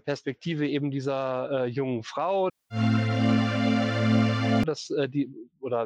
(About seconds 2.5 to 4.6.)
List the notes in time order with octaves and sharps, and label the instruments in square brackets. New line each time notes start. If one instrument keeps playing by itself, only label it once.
[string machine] A2 A3 C4 F5
D5
D5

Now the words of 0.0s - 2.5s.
Perspektive eben dieser äh, jungen Frau,